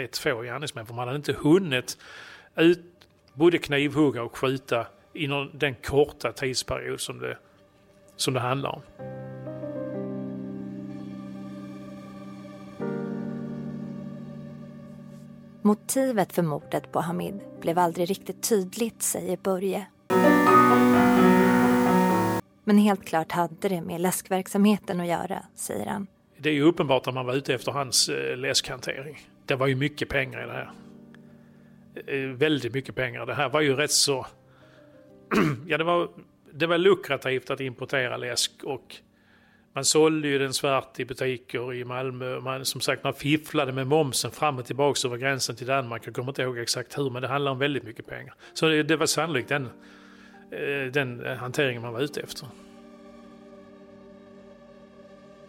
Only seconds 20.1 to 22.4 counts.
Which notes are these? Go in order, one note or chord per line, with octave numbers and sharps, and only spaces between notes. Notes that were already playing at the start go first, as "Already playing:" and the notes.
Already playing: A#2 F#3 B3
D4
B2 D#6
B3
C2
F#3
B2
B3
F#3
A2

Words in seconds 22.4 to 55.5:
Men helt klart hade det med läskverksamheten att göra, säger han. Det är ju uppenbart att man var ute efter hans eh, läskhantering. Det var ju mycket pengar i det här. Eh, väldigt mycket pengar. Det här var ju rätt så... ja, det var, det var lukrativt att importera läsk och man sålde ju den svart i butiker i Malmö. Man, som sagt, man fifflade med momsen fram och tillbaka över gränsen till Danmark. Jag kommer inte ihåg exakt hur, men det handlar om väldigt mycket pengar. Så det, det var sannolikt den, eh, den hanteringen man var ute efter.